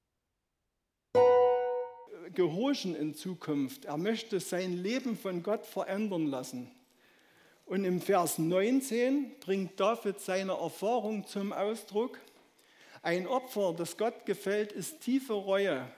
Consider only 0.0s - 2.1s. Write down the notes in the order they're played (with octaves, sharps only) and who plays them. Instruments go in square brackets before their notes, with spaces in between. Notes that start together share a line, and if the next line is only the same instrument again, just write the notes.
[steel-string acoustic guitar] B4 F#5 A#5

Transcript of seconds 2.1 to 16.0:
gehorchen in Zukunft. Er möchte sein Leben von Gott verändern lassen. Und im Vers 19 bringt David seine Erfahrung zum Ausdruck. Ein Opfer, das Gott gefällt, ist tiefe Reue.